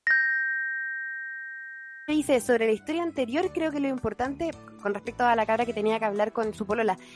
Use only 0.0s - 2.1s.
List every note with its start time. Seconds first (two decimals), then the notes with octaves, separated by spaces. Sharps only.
0.07 G6 A#6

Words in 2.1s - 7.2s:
dice, sobre la historia anterior, creo que lo importante, con respecto a la cabra que tenía que hablar con su polola,